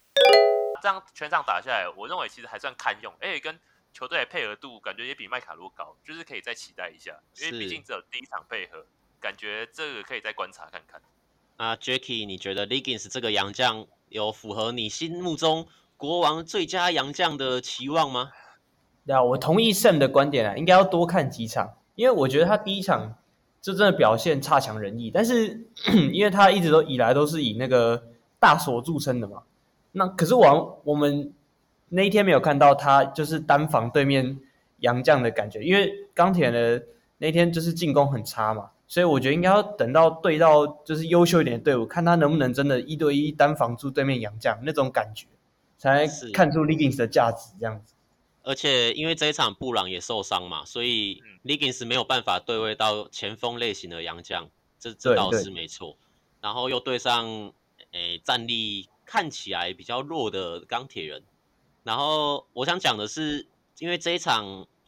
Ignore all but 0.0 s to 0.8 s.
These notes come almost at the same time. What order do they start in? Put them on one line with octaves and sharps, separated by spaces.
C#5 B4 G5 G#4 E5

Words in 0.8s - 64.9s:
这样全场打下来，我认为其实还算堪用，而且跟球队的配合度感觉也比麦卡洛高，就是可以再期待一下。因为毕竟只有第一场配合，感觉这个可以再观察看看。啊，Jacky，你觉得 Liggins 这个洋将有符合你心目中国王最佳洋将的期望吗？对啊，我同意 Sam 的观点啊，应该要多看几场，因为我觉得他第一场。就真的表现差强人意，但是因为他一直都以来都是以那个大锁著称的嘛，那可是我我们那一天没有看到他就是单防对面杨将的感觉，因为钢铁的那天就是进攻很差嘛，所以我觉得应该要等到对到就是优秀一点的队伍，看他能不能真的一对一单防住对面杨将那种感觉，才看出 Liggins 的价值这样子。而且因为这一场布朗也受伤嘛，所以 Liggins 没有办法对位到前锋类型的洋将，这这倒是没错。然后又对上诶战力看起来比较弱的钢铁人，然后我想讲的是，因为这一场